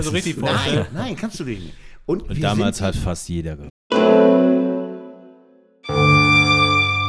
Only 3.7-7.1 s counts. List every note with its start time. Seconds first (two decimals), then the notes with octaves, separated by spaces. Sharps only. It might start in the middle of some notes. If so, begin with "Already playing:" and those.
3.92 F#3 A3 C4 B4
5.89 D2 G2 D6